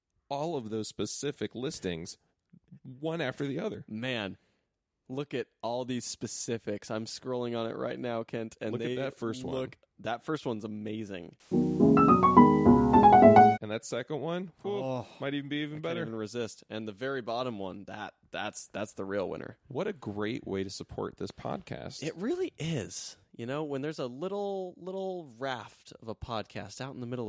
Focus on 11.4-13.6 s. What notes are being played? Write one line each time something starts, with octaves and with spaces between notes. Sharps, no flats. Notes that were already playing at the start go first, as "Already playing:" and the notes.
E2 D#3 F#3
D#2 C#3 E3 G#3
E6
E2 B2 F#3 D#6
C#6
E2 D#3 G#3 B5
C#2 B2 G#3
E2 B2 G#3 A5
G#5
F#5
A2 G#3 E5
F#5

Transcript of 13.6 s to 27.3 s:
And that second one whew, oh, might even be even Can't better. even resist. And the very bottom one, that that's that's the real winner. What a great way to support this podcast. It really is. You know, when there's a little little raft of a podcast out in the middle